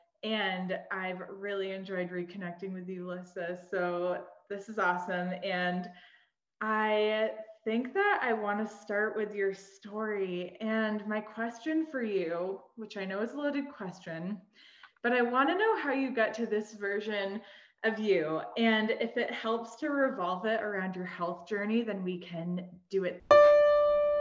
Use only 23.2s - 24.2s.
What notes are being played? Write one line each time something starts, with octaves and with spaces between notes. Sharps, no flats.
D5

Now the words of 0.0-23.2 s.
And I've really enjoyed reconnecting with you. So this is awesome. And I think that I want to start with your story. And my question for you, which I know is a loaded question, but I want to know how you got to this version of you. And if it helps to revolve it around your health journey, then we can do it